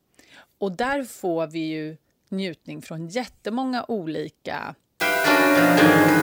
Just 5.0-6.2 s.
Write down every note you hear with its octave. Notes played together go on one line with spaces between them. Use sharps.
G4 B4 E5 F5 G5
C#4 D4 F#4 A#4 B4 D5
B2 F3
E2 G#2 D3 D#3 C4 G#5
B4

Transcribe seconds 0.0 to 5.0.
Och där får vi ju njutning från jättemånga olika